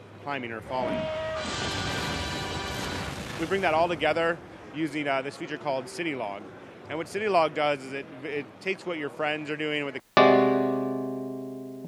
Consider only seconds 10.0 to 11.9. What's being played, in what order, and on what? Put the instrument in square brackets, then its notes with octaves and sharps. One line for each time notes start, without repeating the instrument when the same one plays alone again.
[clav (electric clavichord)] C3 G#3 F#4 D5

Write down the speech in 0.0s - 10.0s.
climbing or falling. We bring that all together using uh, this feature called CityLog. And what CityLog does is it, it takes what your friends are doing, what the